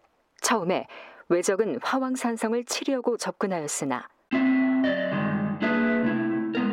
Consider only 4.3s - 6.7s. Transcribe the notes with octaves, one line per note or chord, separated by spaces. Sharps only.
C4 F#4 E5
F#3 D5 D#5
G2 D#3 G3 G#3
A#3 D4 G#4 B4 E5
C3 A3 E4
G#3 B3 A#4